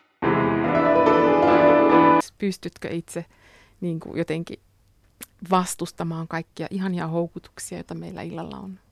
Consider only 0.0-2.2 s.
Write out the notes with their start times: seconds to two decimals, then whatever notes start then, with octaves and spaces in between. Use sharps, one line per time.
0.22 E2 C3 E3 G#3
0.64 E3 B3 D4 F5
0.75 E5
0.85 D5
0.95 B4
1.06 E3 B3 D4 A4
1.27 G#4
1.42 F4
1.47 E3 B3 D4 E4
1.59 D5
1.69 A4
1.79 G#4
1.89 E3 B3 D4 E4